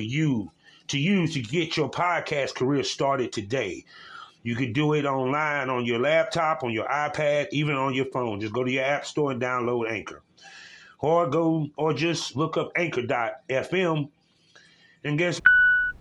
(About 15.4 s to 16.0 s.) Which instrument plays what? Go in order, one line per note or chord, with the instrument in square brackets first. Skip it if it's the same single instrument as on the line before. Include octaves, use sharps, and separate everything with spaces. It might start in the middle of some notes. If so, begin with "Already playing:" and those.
[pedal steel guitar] F#6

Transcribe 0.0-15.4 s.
you to use to get your podcast career started today. You can do it online on your laptop, on your iPad, even on your phone. Just go to your app store and download Anchor. Or go or just look up anchor.fm and guess